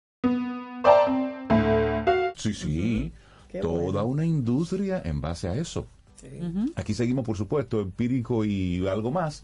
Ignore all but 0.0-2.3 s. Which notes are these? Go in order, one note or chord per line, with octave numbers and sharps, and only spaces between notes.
B3
C5 D5 E5 G5 A5 A#5
C4
D2 A2 A3
F#4 F5